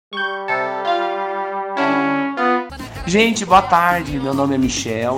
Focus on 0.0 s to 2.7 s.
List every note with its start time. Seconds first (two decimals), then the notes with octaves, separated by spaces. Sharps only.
0.13 G3 C#6 G6
0.48 C3 A4
0.85 F4 F5
1.77 D3 C#4 D4 E4
2.37 B3 F4